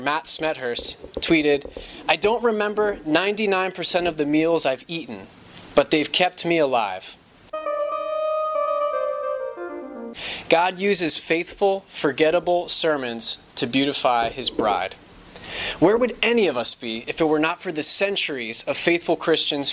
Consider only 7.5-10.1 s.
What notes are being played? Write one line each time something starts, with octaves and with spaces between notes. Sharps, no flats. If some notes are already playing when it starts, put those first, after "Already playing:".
D#5
D5
D5
D#5
D5
D#5
D5
C5
D5
C5
A#4
F4
D4
C4
A#3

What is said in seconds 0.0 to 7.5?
Matt Smethurst, tweeted, I don't remember 99% of the meals I've eaten, but they've kept me alive.